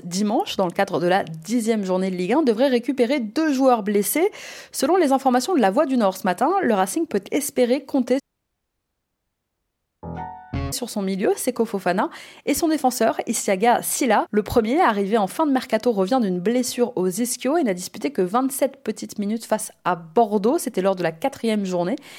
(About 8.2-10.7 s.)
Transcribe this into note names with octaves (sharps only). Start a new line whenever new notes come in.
E1
F#5 A5 A#5
E1 C#3 C#4